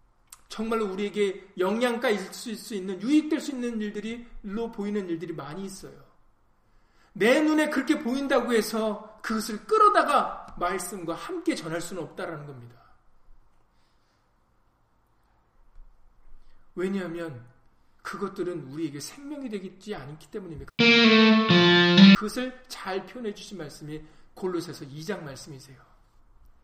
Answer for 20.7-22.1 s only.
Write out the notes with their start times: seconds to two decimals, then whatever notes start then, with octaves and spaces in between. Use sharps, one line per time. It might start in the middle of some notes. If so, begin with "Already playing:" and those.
20.80 A#3
21.04 A3
21.50 F3
21.97 G3